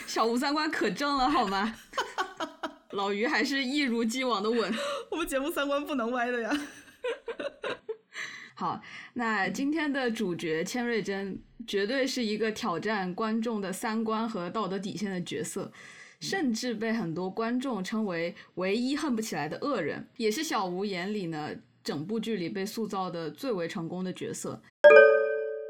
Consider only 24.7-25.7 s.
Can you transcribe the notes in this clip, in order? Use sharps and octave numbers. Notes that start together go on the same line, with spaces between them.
D5
A4
C#5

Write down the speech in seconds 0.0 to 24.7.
小吴三观可正了，好吗？老于还是一如既往的稳。我们节目三观不能歪的呀。好，那今天的主角千瑞珍绝对是一个挑战观众的三观和道德底线的角色，甚至被很多观众称为唯一恨不起来的恶人，也是小吴眼里呢整部剧里被塑造的最为成功的角色。